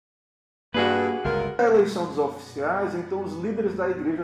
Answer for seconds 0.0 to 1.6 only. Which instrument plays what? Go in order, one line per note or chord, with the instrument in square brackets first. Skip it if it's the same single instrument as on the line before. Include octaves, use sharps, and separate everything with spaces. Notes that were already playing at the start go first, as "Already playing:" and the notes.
[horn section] G2 [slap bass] A#3 [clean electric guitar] F#4 G#4 B4
[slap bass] G1 C#2 [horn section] F4 A#4